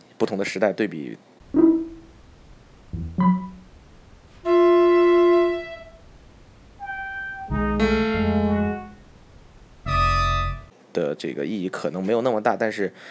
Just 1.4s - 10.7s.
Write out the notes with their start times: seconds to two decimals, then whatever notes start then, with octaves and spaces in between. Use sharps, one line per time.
1.54 C#4 D#4 E4
2.93 E2
3.18 F#3 B5
4.45 F4 E5
6.80 G5
7.50 B1 D#3 G#3 D#4
7.80 A3 F5
8.14 F2 G#3
8.46 F#4
9.86 F1 D5 E5 D#6